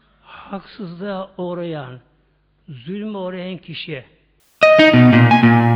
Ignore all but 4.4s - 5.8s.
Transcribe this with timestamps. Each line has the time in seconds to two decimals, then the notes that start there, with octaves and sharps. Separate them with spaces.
4.63 D#5
4.79 D#4
4.94 B2
5.13 A#2
5.31 G#5
5.43 A#2